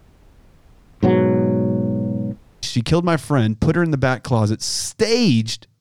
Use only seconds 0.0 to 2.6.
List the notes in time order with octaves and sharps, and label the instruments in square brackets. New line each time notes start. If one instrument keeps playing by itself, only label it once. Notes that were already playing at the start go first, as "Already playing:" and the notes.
[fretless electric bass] G#2 B2 F#3